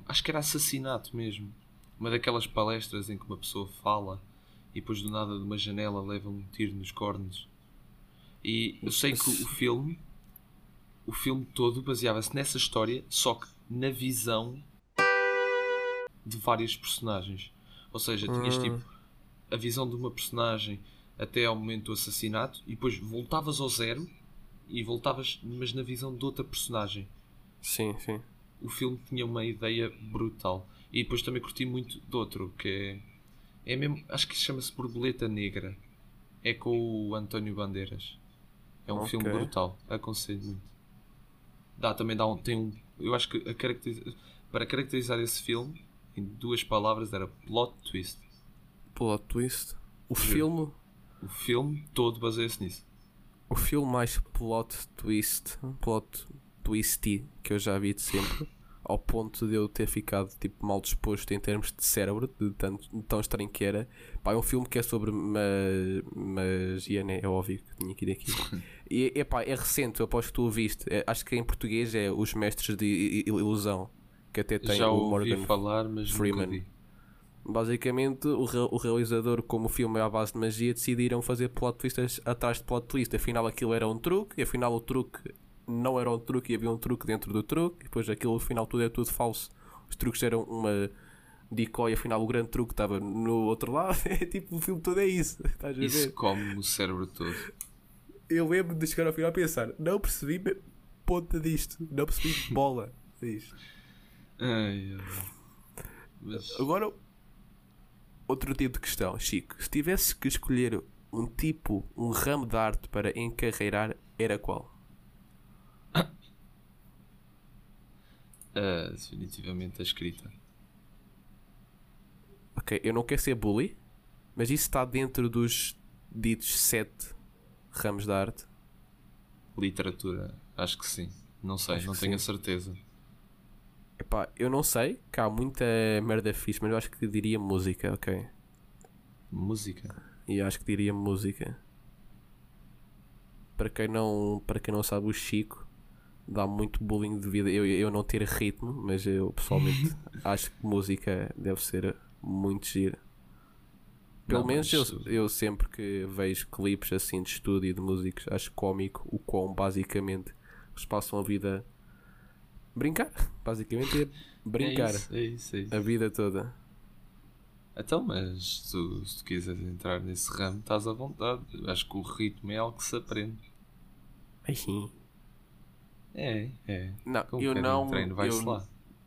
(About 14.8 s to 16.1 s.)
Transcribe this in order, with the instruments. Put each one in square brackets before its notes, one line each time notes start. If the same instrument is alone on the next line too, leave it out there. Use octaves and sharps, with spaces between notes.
[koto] G4 [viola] B4